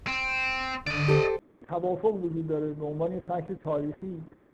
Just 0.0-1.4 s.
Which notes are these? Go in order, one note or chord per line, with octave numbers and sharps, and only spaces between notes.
C4
D3 D5 D#5
G4 A4 C5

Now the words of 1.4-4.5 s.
توافق وجود داره به عنوان یه فکر تاریخی